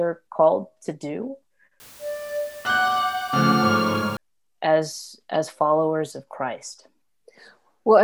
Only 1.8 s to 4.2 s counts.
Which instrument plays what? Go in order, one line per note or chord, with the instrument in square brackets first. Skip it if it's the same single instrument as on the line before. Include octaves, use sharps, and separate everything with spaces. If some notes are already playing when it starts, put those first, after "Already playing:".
[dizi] D5
[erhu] F#5 [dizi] D6 [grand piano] F#6 G6
[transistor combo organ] C#3 F#5 [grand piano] F3 A3 [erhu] F6
[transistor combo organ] G#2 C#5